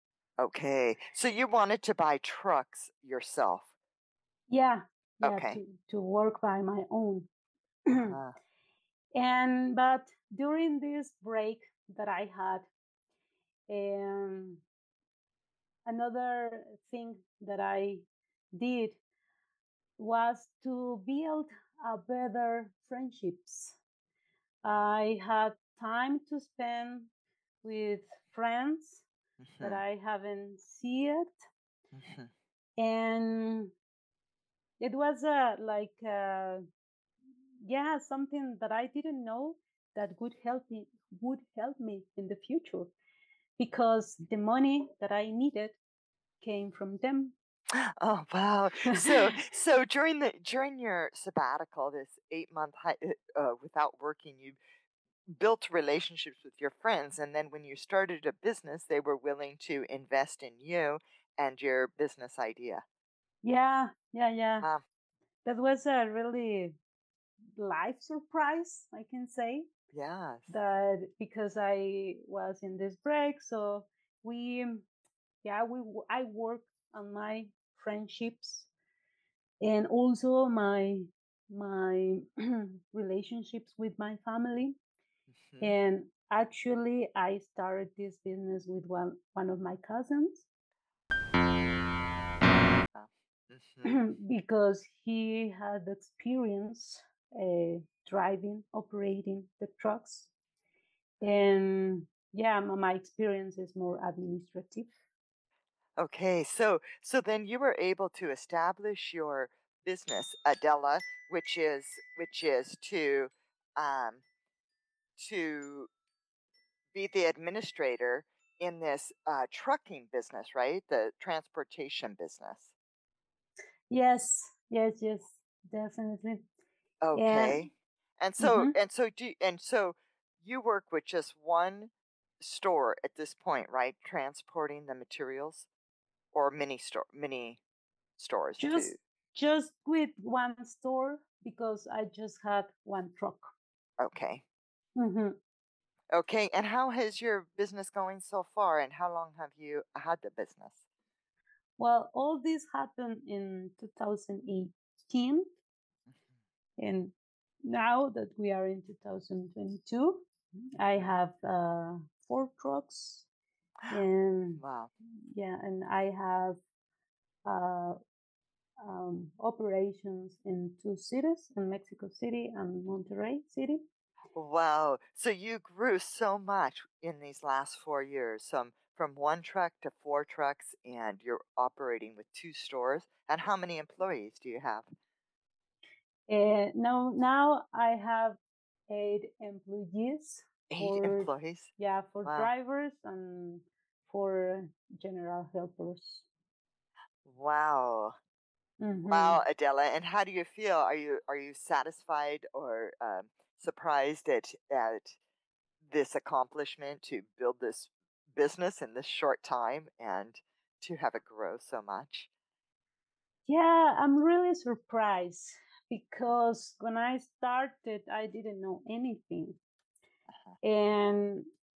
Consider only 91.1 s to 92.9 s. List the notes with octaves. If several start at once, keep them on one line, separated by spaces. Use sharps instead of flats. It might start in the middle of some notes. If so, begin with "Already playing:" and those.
G6
F2
A#1 F#2 B2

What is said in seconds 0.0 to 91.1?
Okay. So you wanted to buy trucks yourself. Yeah, yeah, Okay. to, to work by my own. Uh-huh. and but during this break that I had, um, another thing that I did was to build a better friendships. I had time to spend with friends that hmm I haven't seen, hmm and it was uh, like uh, yeah something that I didn't know that would help me would help me in the future because the money that I needed came from them. Oh wow! So so during the during your sabbatical, this eight month uh, without working, you built relationships with your friends, and then when you started a business, they were willing to invest in you and your business idea. yeah, yeah, yeah. Um, That was a really life surprise, I can say. yes. That because I was in this break, so we, yeah, we I work on my friendships and also my my relationships with my family. Mhm. And actually, I started this business with one, one of my cousins.